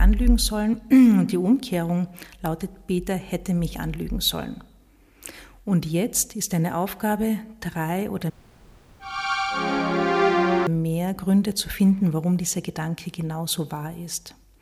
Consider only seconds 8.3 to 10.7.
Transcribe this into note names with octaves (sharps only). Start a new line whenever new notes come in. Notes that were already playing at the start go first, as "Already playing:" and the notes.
G5 C#6 D6 F6 D7
F3 G#3 C#4
F4 G4
F#3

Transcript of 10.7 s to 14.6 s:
mehr Gründe zu finden, warum dieser Gedanke genauso wahr ist.